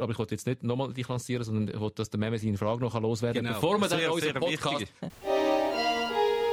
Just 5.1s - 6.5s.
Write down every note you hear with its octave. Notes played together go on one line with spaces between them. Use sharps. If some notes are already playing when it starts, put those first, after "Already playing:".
C#4 D#4 E4 G4 D5 D#5
A#3 F5 B5 F6
G#4 A#4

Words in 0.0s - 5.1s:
Aber ich wollte jetzt nicht nochmal dich lancieren, sondern ich wollte, dass der Memme seine Frage noch loswerden kann, Genau. bevor wir dann Sehr, unseren sehr Podcast wichtig.